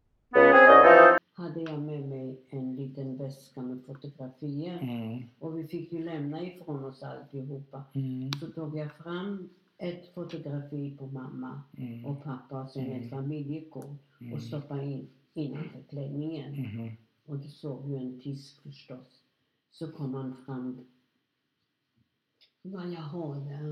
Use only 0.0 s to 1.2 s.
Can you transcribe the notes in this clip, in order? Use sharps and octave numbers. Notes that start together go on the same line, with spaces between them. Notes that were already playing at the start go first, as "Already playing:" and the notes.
C#2 B3
C4 G#4
C2 C#4 D#5
E3 F3 C4 D#4 A4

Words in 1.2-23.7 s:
hade jag med mig en liten väska med fotografier. Mm. Och vi fick ju lämna ifrån oss alltihopa. Mm. Så tog jag fram ett fotografi på mamma Mm. och pappa och sen ett familjekort och stoppade in innanför klänningen. Och det såg ju en tysk förstås. Så kom han fram. Vad jag har där?